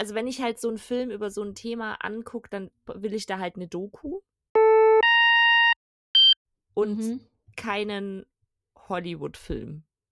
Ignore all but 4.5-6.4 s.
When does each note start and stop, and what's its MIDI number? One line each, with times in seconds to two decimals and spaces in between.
4.55 5.00 69
5.03 5.72 82
6.15 6.32 91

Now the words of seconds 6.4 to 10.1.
und mhm. keinen Hollywood-Film,